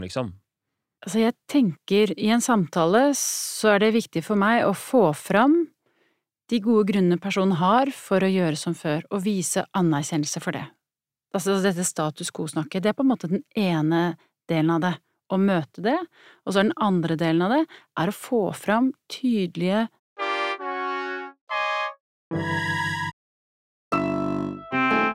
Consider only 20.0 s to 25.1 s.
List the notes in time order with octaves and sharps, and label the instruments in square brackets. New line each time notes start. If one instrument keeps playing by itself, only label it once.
[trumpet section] D4 F4 G4 A#4 D5
C#4 F#4
C#5 D#5 G#5 C6 D6
[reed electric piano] G2 D3 E3 [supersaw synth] A#5 B5 G#6
[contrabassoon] G1 [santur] E5 E6
[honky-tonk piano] C3 [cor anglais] C4
[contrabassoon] D#1 [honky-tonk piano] A3 [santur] G#5